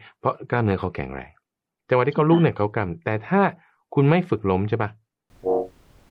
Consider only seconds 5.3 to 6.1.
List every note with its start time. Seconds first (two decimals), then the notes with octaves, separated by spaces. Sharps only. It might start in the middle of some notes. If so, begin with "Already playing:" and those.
5.45 F#2 A#2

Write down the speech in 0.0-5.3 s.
เพราะกล้ามเนื้อเขาแข็งแรงจังหวะที่เขาลุกเนี่ยเขากำแต่ถ้าคุณไม่ฝึกล้มใช่ปะ